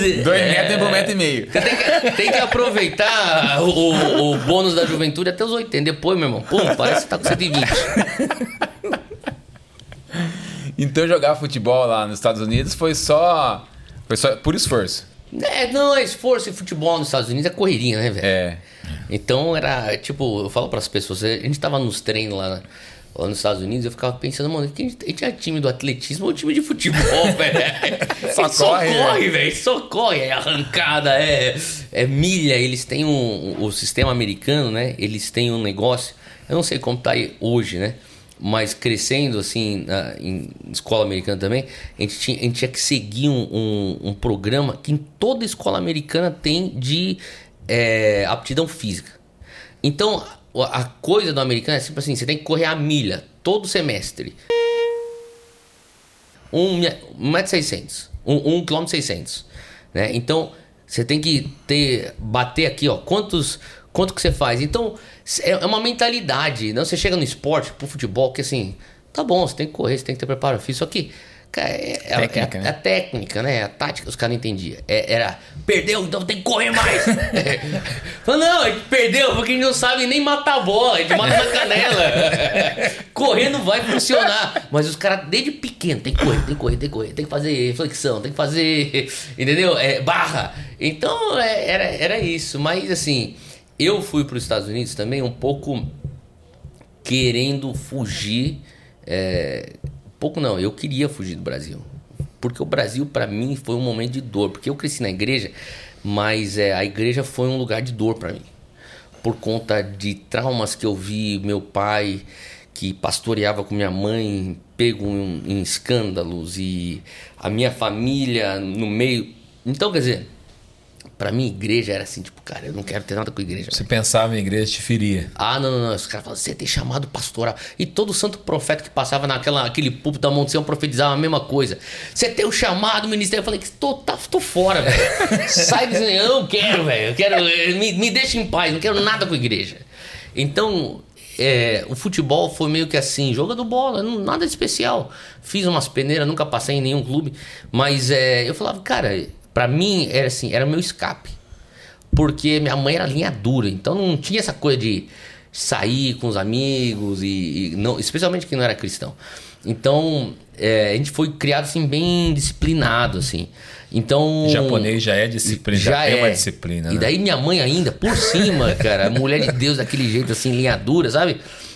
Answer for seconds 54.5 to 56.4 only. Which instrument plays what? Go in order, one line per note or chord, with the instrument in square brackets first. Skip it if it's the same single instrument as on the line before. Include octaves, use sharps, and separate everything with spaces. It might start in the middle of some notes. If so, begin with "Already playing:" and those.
Already playing: [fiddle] A#4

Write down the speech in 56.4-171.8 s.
1,600. 1 km 600. Né? Então, você tem que ter bater aqui, ó, quantos quanto que você faz. Então, é é uma mentalidade. Não você chega no esporte, pro futebol, que assim, tá bom, você tem que correr, você tem que ter preparo físico. Só que cara, é, é- Técnica, é- né? é a técnica, né? A tática, os caras não entendiam. É- era, perdeu, então tem que correr mais. Falei, não, a gente perdeu porque a gente não sabe nem matar a bola, a gente mata na canela. correr não vai funcionar. Mas os caras, desde pequeno, tem que correr, tem que correr, tem que correr, tem que fazer flexão, tem que fazer, entendeu? É, barra. Então, é, era, era isso. Mas, assim, eu fui para os Estados Unidos também um pouco querendo fugir. É, pouco não, eu queria fugir do Brasil. Porque o Brasil, para mim, foi um momento de dor. Porque eu cresci na igreja, mas é, a igreja foi um lugar de dor para mim. Por conta de traumas que eu vi, meu pai, que pastoreava com minha mãe, pego em, em escândalos, e a minha família no meio. Então, quer dizer, para mim, igreja era assim, tipo, cara, eu não quero ter nada com igreja. Você pensava em igreja, te feria. Ah, não, não, não. Os caras falam, você tem chamado pastoral. E todo santo profeta que passava naquela, aquele púlpito da Monte Sião profetizava a mesma coisa. Você tem o chamado ministério. Eu falei, tô, tá, tô fora, velho. Sai dizendo, eu não quero, velho. Eu quero. eh, Me, me deixa em paz, não quero nada com igreja. Então, é, o futebol foi meio que assim, jogando bola, não- nada de especial. Fiz umas peneiras, nunca passei em nenhum clube. Mas é, eu falava, cara, pra mim era assim, era meu escape porque minha mãe era linha dura, então não tinha essa coisa de sair com os amigos e, e não, especialmente quem não era cristão. Então é, a gente foi criado assim bem disciplinado assim. Então O japonês já é disciplina, já, tem uma é. disciplina. E né? daí minha mãe ainda por cima, cara, mulher de Deus daquele jeito assim linha dura, sabe?